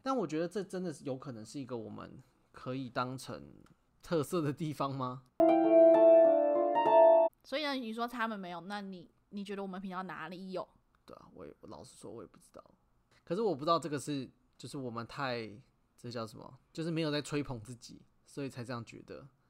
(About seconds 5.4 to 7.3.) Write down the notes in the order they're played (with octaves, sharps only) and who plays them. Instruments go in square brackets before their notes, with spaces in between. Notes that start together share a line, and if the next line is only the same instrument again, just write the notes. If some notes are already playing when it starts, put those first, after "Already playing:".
Already playing: [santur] F3 E4 F5
G5
A3
A3 A5
D4
F4
A#5
A3 A5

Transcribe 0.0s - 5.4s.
但我觉得这真的是有可能是一个我们可以当成特色的地方吗？